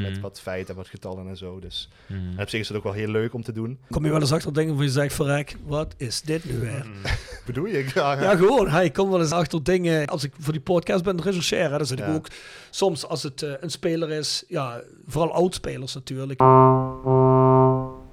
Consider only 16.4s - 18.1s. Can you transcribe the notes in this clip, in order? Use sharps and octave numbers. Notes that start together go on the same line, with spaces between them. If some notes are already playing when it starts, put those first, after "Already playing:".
Already playing: C3
C3